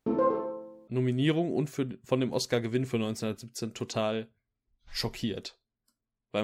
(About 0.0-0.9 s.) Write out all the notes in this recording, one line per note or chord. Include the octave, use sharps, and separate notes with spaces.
A3 C4 E4 A4
C5
A4